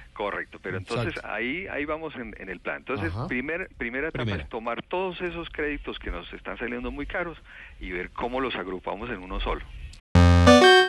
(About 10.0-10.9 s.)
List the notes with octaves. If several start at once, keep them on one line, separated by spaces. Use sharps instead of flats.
F2
B3 D5
F#4 G6